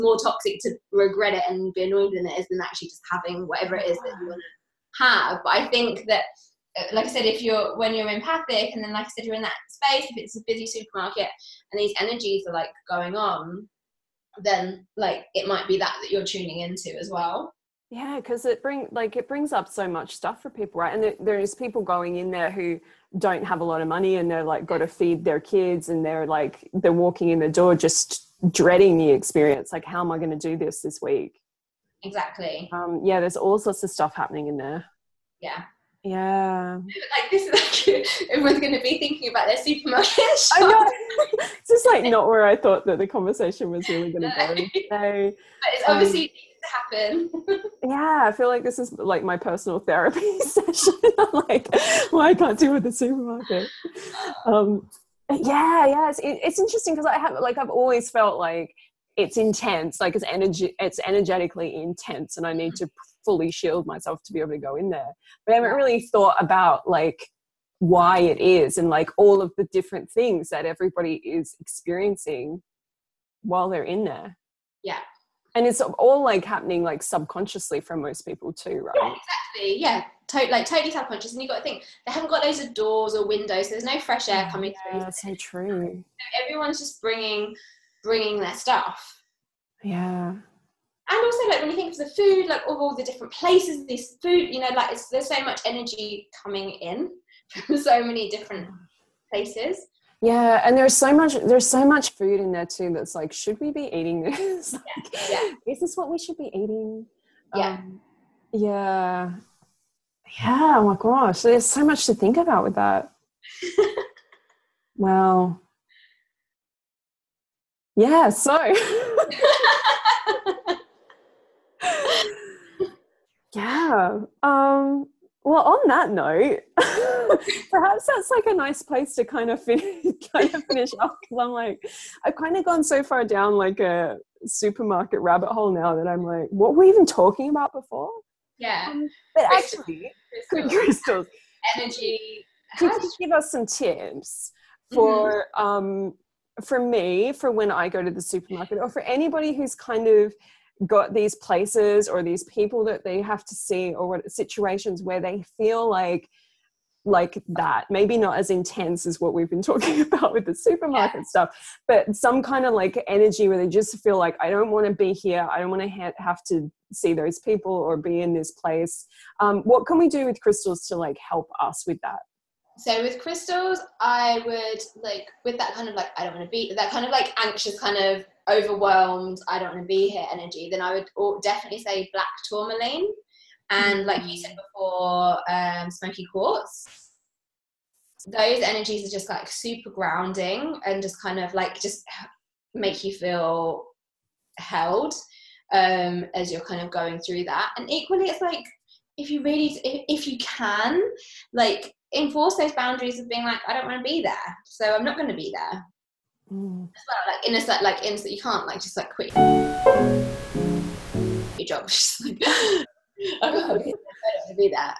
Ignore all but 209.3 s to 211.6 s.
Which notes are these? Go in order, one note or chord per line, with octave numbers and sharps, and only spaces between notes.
D3 F#3 A3 F#5
C5
B2 G#3 C#5
D3 F3 G#3
A2 F#3 A3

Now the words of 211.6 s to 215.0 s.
your job. Just like I don't want to be there.